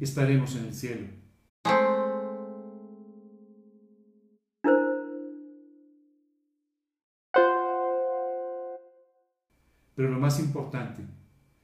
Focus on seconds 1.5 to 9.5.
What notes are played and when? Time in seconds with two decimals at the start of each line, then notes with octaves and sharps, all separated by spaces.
1.65 G#3 A3 C4
4.64 D4 E4 A#4 C5
7.34 F4 C5 F#5